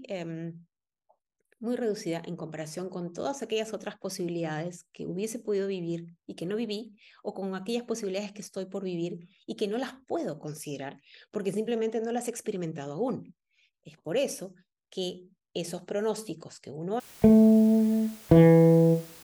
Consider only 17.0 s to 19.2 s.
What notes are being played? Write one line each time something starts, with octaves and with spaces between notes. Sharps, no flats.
A3
E3